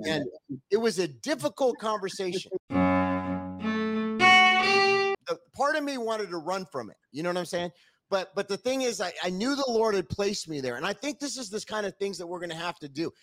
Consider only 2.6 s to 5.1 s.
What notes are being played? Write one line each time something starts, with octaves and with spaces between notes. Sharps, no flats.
F#2
A3
F#4
G4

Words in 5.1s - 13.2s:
The part of me wanted to run from it. You know what I'm saying? But but the thing is, I, I knew the Lord had placed me there. And I think this is this kind of things that we're gonna have to do.